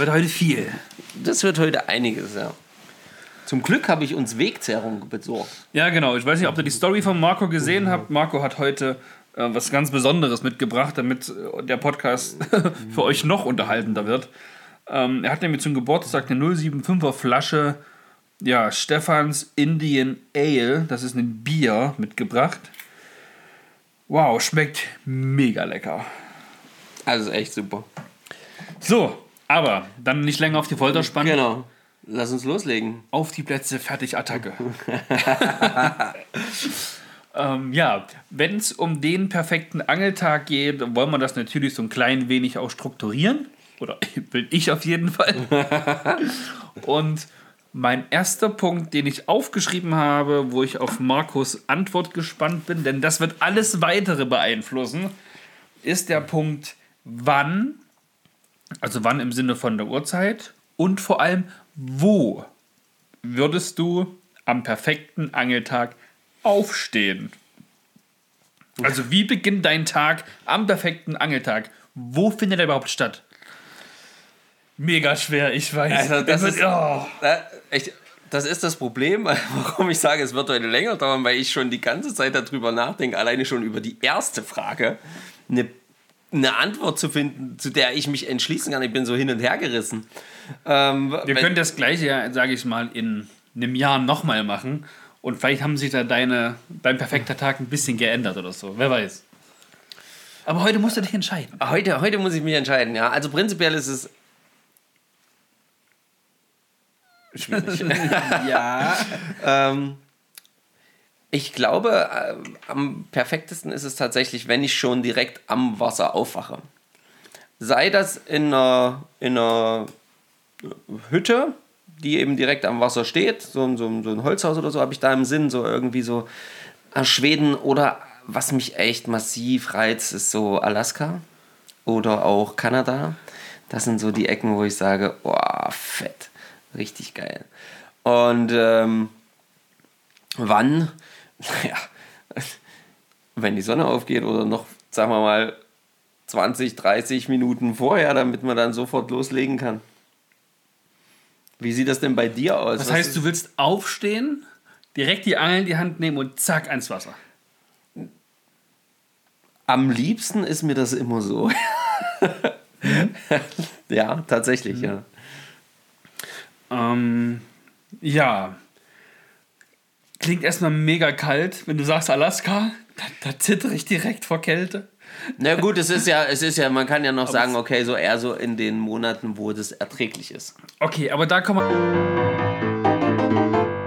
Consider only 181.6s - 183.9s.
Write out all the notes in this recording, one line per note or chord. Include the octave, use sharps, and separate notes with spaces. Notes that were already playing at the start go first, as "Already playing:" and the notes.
Already playing: G2 A#4 D5
F3
G1
A1
A1
A2
A1 D#4 G4
D4 F4
A2
C4 D#4
A2
D#4 G4
G1 F4 A4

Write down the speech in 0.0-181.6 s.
wird heute viel. das wird heute einiges, ja. Zum Glück habe ich uns Wegzehrung besorgt. Ja, genau. Ich weiß nicht, ob ihr die Story von Marco gesehen habt. Marco hat heute äh, was ganz Besonderes mitgebracht, damit äh, der Podcast für euch noch unterhaltender wird. Ähm, er hat nämlich zum Geburtstag eine 075er Flasche ja, Stephans Indian Ale, das ist ein Bier, mitgebracht. Wow, schmeckt mega lecker. Also echt super. So, aber dann nicht länger auf die Folter spannen. Genau. Lass uns loslegen. Auf die Plätze, fertig, Attacke. ähm, ja, wenn es um den perfekten Angeltag geht, wollen wir das natürlich so ein klein wenig auch strukturieren. Oder will ich auf jeden Fall. Und mein erster Punkt, den ich aufgeschrieben habe, wo ich auf Markus Antwort gespannt bin, denn das wird alles weitere beeinflussen, ist der Punkt, wann, also wann im Sinne von der Uhrzeit und vor allem, wo würdest du am perfekten Angeltag aufstehen? Also wie beginnt dein Tag am perfekten Angeltag? Wo findet er überhaupt statt? Mega schwer, ich weiß. Also das ist- oh. Das ist das Problem, warum ich sage, es wird heute länger dauern, weil ich schon die ganze Zeit darüber nachdenke, alleine schon über die erste Frage, eine, eine Antwort zu finden, zu der ich mich entschließen kann. Ich bin so hin und her gerissen. Ähm, Wir können das gleiche, sage ich mal, in einem Jahr nochmal machen und vielleicht haben sich da deine, dein perfekter Tag ein bisschen geändert oder so. Wer weiß. Aber heute musst du dich entscheiden. Heute, heute muss ich mich entscheiden, ja. Also prinzipiell ist es schwierig. ja. ähm, ich glaube, äh, am perfektesten ist es tatsächlich, wenn ich schon direkt am Wasser aufwache. Sei das in einer, in einer Hütte, die eben direkt am Wasser steht, so, so, so ein Holzhaus oder so, habe ich da im Sinn, so irgendwie so äh, Schweden oder was mich echt massiv reizt, ist so Alaska oder auch Kanada. Das sind so die Ecken, wo ich sage, oh, fett. Richtig geil. Und ähm, wann? Naja, wenn die Sonne aufgeht oder noch, sagen wir mal, 20, 30 Minuten vorher, damit man dann sofort loslegen kann. Wie sieht das denn bei dir aus? Das heißt, du willst aufstehen, direkt die Angel in die Hand nehmen und zack ans Wasser. Am liebsten ist mir das immer so. ja, tatsächlich, mhm. ja. Ähm, ja. Klingt erstmal mega kalt. Wenn du sagst Alaska, da, da zittere ich direkt vor Kälte. Na gut, es ist ja, es ist ja, man kann ja noch aber sagen, okay, so eher so in den Monaten, wo das erträglich ist. Okay, aber da kommen